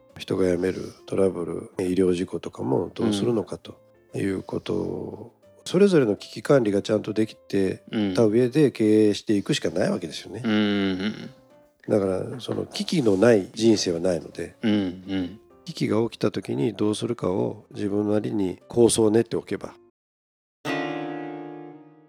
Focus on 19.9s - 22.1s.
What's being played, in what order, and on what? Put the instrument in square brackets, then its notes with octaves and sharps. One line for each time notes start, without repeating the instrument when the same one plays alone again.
[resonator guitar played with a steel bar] D3 D#3 C#4 F4